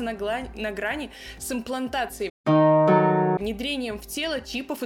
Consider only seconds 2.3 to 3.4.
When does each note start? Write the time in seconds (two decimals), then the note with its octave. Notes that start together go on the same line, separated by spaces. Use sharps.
2.46 D#3 D#4
2.87 F#3 A4